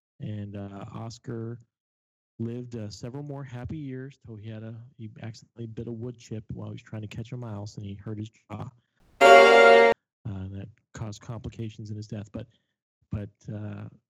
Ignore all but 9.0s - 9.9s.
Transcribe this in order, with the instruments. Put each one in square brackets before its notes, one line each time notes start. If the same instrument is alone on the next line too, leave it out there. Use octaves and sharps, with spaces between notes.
[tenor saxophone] A#3 [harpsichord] C#4 F#4 [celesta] G4 C#5 D5 [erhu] F5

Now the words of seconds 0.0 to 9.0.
and uh, Oscar lived uh, several more happy years till he had a he accidentally bit a wood chip while he was trying to catch a mouse and he hurt his jaw uh,